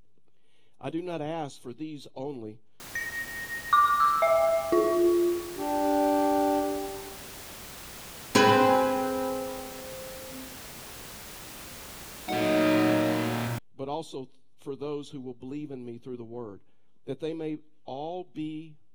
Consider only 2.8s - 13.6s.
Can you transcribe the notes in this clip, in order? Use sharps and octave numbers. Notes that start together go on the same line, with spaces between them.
A#6
D6
E6
E5
F4
D4 G4
C4 G#4 B4
A#2 F#3 A3 D#4 F#5